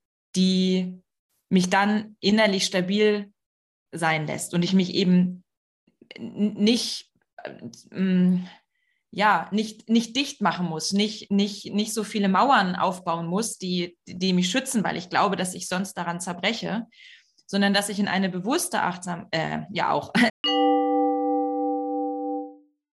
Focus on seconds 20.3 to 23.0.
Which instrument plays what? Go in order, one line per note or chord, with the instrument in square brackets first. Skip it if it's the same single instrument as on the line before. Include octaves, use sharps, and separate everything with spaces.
[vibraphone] D4 B4 G5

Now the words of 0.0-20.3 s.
die mich dann innerlich stabil sein lässt und ich mich eben nicht, äh, ja, nicht, nicht dicht machen muss, nicht, nicht, nicht so viele Mauern aufbauen muss, die, die mich schützen, weil ich glaube, dass ich sonst daran zerbreche, sondern dass ich in eine bewusste achtsam, äh, ja auch